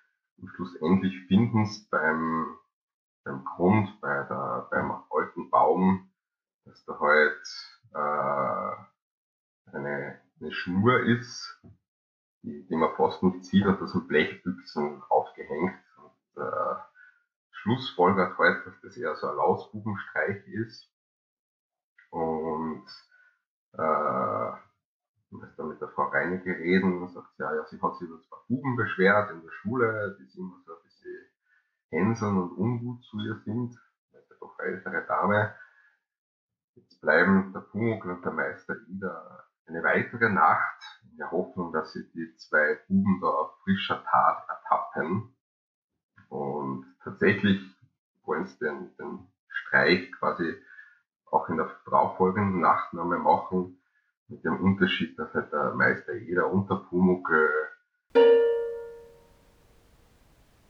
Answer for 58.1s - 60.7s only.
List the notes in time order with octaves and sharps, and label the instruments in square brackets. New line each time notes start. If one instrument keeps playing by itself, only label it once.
[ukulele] A#4 C#5 D5 A#5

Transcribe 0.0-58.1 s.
Und schlussendlich finden sie beim, beim Grund, bei der, beim alten Baum, dass da halt äh, eine, eine Schnur ist, die, die man fast nicht sieht und da sind Blechbüchsen aufgehängt. Und äh, schlussfolgert halt, dass das eher so ein Lausbubenstreich ist. Und äh, als dann mit der Frau Reinecke reden, dann sagt sie, ja, ja, sie hat sich über zwei Buben beschwert in der Schule, die immer so ein bisschen hänseln und ungut zu ihr sind. Ist ja doch ältere Dame. Jetzt bleiben der Pumuckl und der Meister Ida eine weitere Nacht in der Hoffnung, dass sie die zwei Buben da auf frischer Tat ertappen. Und tatsächlich wollen sie den, den Streich quasi auch in der darauffolgenden Nacht nochmal machen, mit dem Unterschied, dass halt der Meister jeder unter Pumuckl